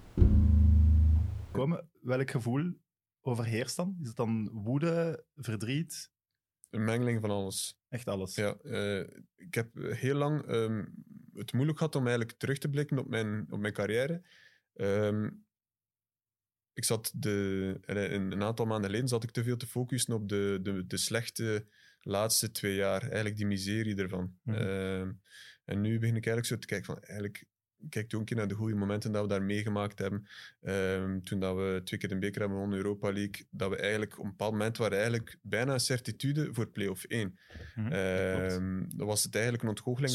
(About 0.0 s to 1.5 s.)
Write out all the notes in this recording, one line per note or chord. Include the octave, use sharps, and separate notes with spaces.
D#2 G#2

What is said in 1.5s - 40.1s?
komen, welk gevoel overheerst dan? Is het dan woede, verdriet? Een mengeling van alles. Echt alles. Ja, eh, ik heb heel lang ehm, het moeilijk gehad om eigenlijk terug te blikken op mijn, op mijn carrière. Ehm, ik zat de, een, een aantal maanden geleden zat ik te veel te focussen op de, de, de slechte laatste twee jaar. Eigenlijk die miserie ervan. Mhm. Ehm, en nu begin ik eigenlijk zo te kijken van... Eigenlijk, kijk toen een keer naar de goede momenten dat we daar meegemaakt hebben. Ehm, toen dat we twee keer de beker hebben gewonnen, Europa League. Dat we eigenlijk op een bepaald moment waren eigenlijk bijna een certitude voor play-off 1. Mhm. Ehm, dan was het eigenlijk een ontgoocheling.